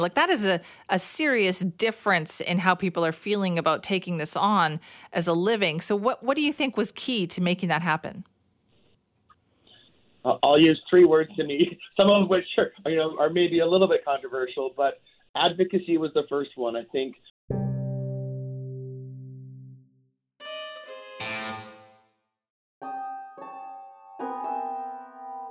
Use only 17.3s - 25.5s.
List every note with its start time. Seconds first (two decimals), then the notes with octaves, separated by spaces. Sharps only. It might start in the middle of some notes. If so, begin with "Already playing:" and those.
17.50 C3 G3
20.40 D5 D#5
20.86 G#4 C5
21.21 A2
22.82 G5 A5 D#6
23.38 C#5 A5
24.19 B3 C4 A#4 G#5
24.44 E5 G5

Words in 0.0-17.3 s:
Like, that is a, a serious difference in how people are feeling about taking this on as a living. So, what, what do you think was key to making that happen? Uh, I'll use three words to me, some of which are, you know, are maybe a little bit controversial, but advocacy was the first one. I think